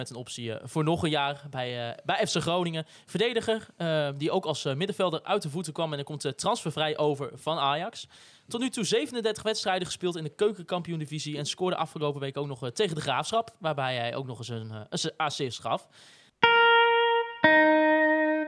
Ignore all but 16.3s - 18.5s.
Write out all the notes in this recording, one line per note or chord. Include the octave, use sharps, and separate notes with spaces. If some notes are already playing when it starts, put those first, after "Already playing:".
A#4
D#4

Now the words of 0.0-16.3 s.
met een optie voor nog een jaar bij, eh, bij FC Groningen. Verdediger, eh, die ook als eh, middenvelder uit de voeten kwam... en dan komt transfervrij over van Ajax. Tot nu toe 37 wedstrijden gespeeld in de keukenkampioen-divisie... en scoorde afgelopen week ook nog eh, tegen de Graafschap... waarbij hij ook nog eens een, eh, een assist gaf.